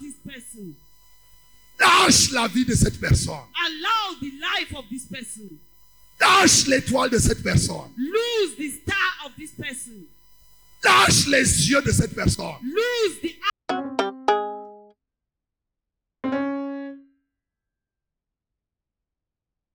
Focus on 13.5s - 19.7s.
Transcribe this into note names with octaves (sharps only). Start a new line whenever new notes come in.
F#3 C4 F#4
C#4
C4
G3 G4
G#3 G#4
C4
C#4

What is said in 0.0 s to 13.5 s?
this person, Lâche la vie de cette personne. allow the life of this person, Lâche l'étoile de cette personne. lose the star of this person, Lâche les yeux de cette personne. lose the